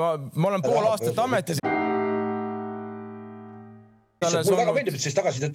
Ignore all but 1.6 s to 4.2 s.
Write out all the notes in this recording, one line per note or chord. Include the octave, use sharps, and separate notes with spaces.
A2 D#4 G4 F#5 C7